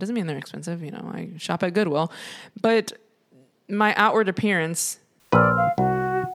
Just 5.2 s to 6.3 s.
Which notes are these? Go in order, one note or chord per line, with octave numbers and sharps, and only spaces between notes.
A#1 B4 D5 C6 E6 F6
F5
C2 F#4 F#5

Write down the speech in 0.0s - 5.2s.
It doesn't mean they're expensive. You know, I shop at Goodwill, but my outward appearance,